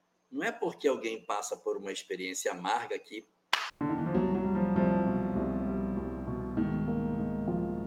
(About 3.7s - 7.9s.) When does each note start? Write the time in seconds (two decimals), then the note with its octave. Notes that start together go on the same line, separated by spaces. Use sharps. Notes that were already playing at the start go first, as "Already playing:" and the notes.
3.81 D3
3.89 D#3
3.98 E3
4.06 F3
4.14 C2 F#3
4.35 F#3
4.45 G3
4.55 F3
4.76 C2 F3
5.06 B2
5.36 C2
5.66 G3
5.97 C2
6.27 B2
6.57 G#2 D#3
6.88 A#3
7.18 G#2
7.48 F3